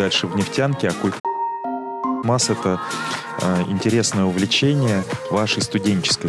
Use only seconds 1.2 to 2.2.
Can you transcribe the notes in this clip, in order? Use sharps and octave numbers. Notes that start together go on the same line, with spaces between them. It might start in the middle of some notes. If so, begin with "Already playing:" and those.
G4 A#5
C4 F5
C4 C6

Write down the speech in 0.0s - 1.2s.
дальше в нефтянке, а культ